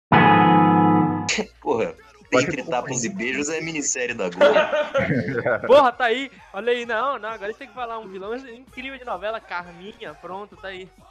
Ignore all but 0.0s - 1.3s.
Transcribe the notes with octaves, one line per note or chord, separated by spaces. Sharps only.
G#2 D#3 F3 B3 G#4 A4